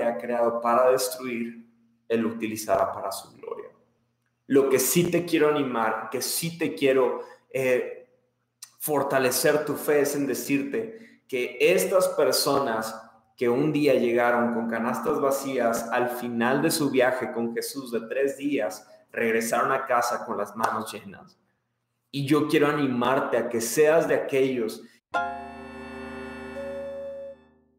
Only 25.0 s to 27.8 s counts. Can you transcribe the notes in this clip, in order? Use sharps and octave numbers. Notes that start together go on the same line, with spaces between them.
D#2 C3 C5 F5 G#5 A5
C#5